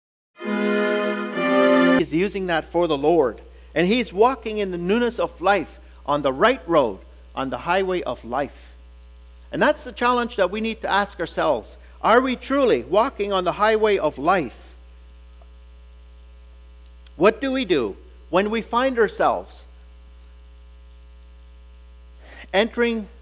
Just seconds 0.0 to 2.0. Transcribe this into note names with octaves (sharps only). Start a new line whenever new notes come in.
G#3 B3 F4 B4 D#5
F3 C4 G4 D5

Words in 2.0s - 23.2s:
is using that for the Lord. And he's walking in the newness of life on the right road, on the highway of life. And that's the challenge that we need to ask ourselves. Are we truly walking on the highway of life? What do we do when we find ourselves entering